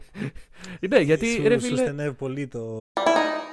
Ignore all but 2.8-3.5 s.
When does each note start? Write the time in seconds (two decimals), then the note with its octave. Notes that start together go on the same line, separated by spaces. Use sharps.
2.97 G3
3.06 E4
3.16 D#4